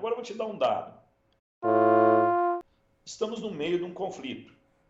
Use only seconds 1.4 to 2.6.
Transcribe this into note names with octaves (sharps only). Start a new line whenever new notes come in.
A2 F4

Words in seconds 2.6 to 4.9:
Estamos no meio de um conflito.